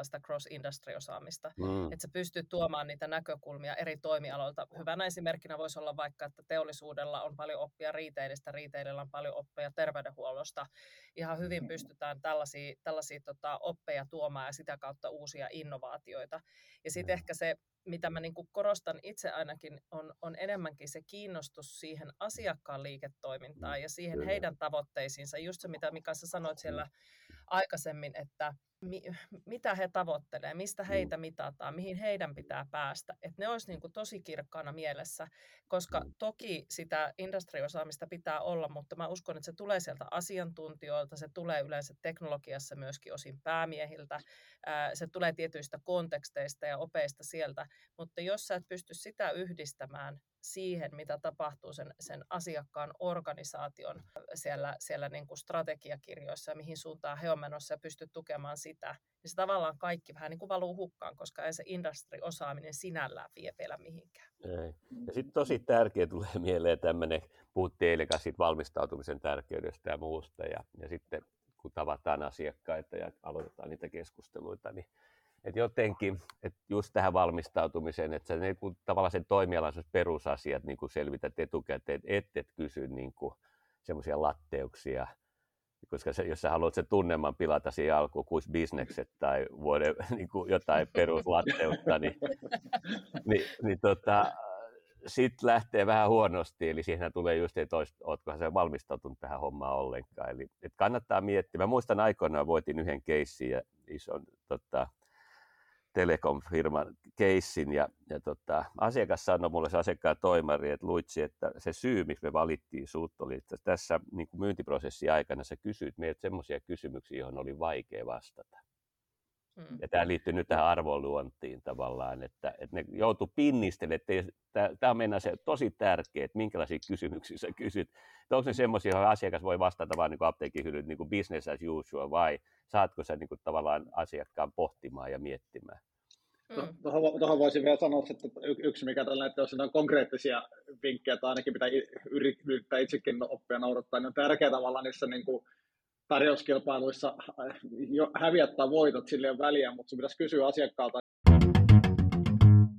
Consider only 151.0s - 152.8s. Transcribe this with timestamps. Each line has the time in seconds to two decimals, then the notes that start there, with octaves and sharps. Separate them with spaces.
151.27 E2
151.41 F2
151.55 G2
151.69 G#2
151.84 F#2
151.98 F#2
152.12 F2
152.26 G#2
152.41 G#2